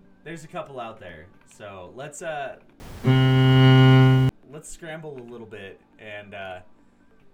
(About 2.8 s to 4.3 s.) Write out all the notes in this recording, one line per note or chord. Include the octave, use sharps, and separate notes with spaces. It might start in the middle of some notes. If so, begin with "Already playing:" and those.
C3